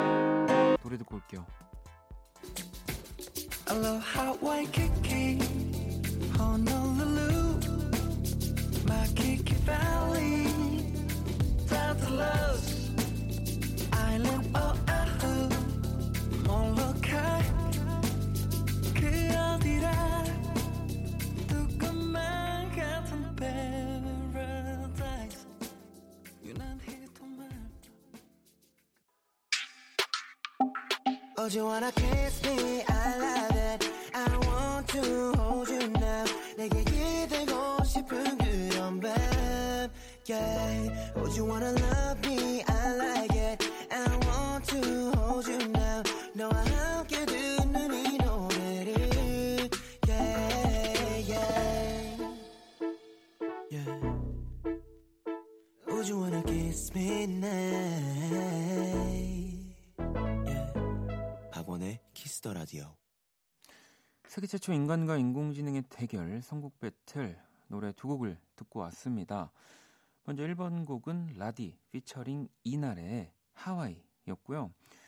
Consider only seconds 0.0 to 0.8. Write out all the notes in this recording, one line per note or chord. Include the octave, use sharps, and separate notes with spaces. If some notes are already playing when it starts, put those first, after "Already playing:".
Already playing: D#3 G#3 C4 D#4 F#4
D#3 G#3 C4 D#4 F#4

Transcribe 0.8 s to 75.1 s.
노래 듣고 올게요. Aloha Waikiki Honolulu Makiki Valley Delta Los Island Oahu Molokai 그 어디라 두꺼만 같은 paradise 유난히 정말 Oh, do you wanna kiss me? I love it. I want to hold you now. 내게 기대고 싶은 그런 밤. Yeah. Oh, do you wanna 최초 인간과 인공지능의 대결 선곡 배틀 노래 두 곡을 듣고 왔습니다. 먼저 1번 곡은 라디 피처링 이날의 하와이였고요.